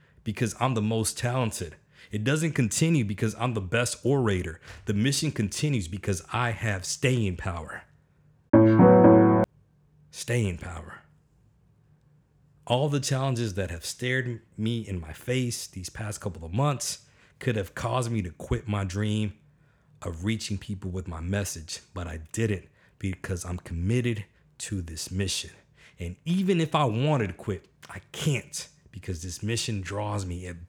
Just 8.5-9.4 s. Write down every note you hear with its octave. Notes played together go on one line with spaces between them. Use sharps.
A2
F#3 B3
A2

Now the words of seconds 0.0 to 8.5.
because I'm the most talented. It doesn't continue because I'm the best orator. The mission continues because I have staying power.